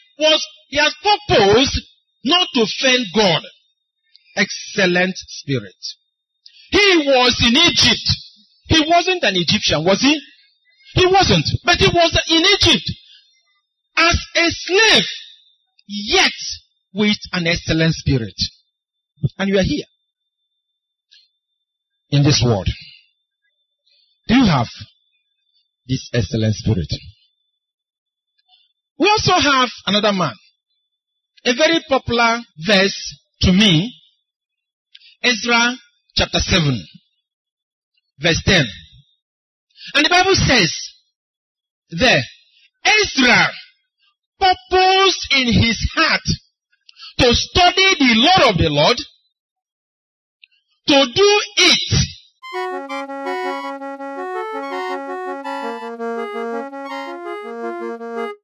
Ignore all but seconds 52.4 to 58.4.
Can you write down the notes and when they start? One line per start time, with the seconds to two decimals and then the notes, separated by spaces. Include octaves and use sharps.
52.43 C6
52.53 F#4 B5 C#6
52.72 C#4
52.89 C#4 C6 D6
53.08 C#4
53.26 F#4 B5 C#6
53.44 C#4
53.63 C#4
53.80 C#4
53.98 C#4
54.17 F#4
54.35 A4
54.54 C#4
54.62 C#6
54.71 F#4 A#5 C6
54.89 C#4
55.08 F#4
55.27 C#4
55.44 C#4 A5 B5
55.63 A#3
55.81 A#3
55.98 A#3
56.17 G#4
56.34 A#3
56.53 C#4
56.71 C#4
56.85 C#6
56.89 C#4 A#5 C6
57.07 F4
57.25 G#4
57.44 A#3
57.63 F4
57.81 A#3
57.99 A#3
58.16 G#4